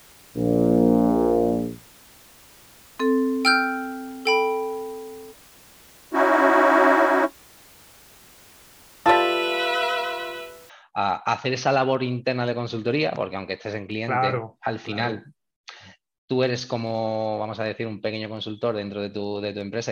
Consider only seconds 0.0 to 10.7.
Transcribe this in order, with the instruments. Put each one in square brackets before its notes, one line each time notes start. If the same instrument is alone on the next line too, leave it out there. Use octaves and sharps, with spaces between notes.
[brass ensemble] A#1 A#2
[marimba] C4 A4
[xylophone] G5 F6 G6 [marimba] E6
[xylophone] A4 G5 B5
[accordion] C#4 D#4 E4 F#4
[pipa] G3 A4 [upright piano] F4 [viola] B4 E5 [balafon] A5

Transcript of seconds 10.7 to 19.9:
hacer esa labor interna de consultoría, porque aunque estés en cliente, al final tú eres como, vamos a decir, un pequeño consultor dentro de tu, de tu empresa